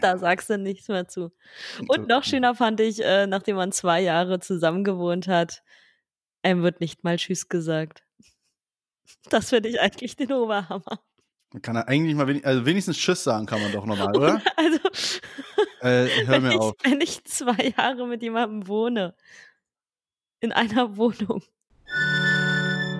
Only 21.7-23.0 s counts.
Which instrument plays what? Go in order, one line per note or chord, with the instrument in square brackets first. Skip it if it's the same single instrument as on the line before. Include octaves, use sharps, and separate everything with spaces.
[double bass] D3 F#3 [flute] F#6 [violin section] A6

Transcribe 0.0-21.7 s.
Da sagst du nichts mehr zu. Und noch schöner fand ich, äh, nachdem man zwei Jahre zusammen gewohnt hat, einem wird nicht mal Tschüss gesagt. Das finde ich eigentlich den Oberhammer. Man kann er eigentlich mal wenig, also wenigstens Tschüss sagen kann man doch nochmal, oder? Also, äh, hör mir wenn auf. Ich, wenn ich zwei Jahre mit jemandem wohne, in einer Wohnung,